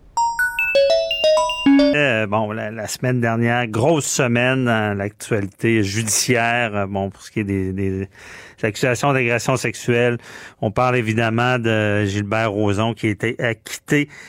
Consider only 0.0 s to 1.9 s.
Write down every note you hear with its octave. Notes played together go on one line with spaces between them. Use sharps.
A#5
F#6
E7
C#5
E5
F7
D#5
B5
F7
C#4
D5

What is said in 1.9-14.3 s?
Euh, bon, la, semaine dernière, grosse semaine l'actualité judiciaire. Euh, bon, pour ce qui est des, accusations d'agression sexuelle, on parle évidemment de Gilbert Rozon qui a été acquitté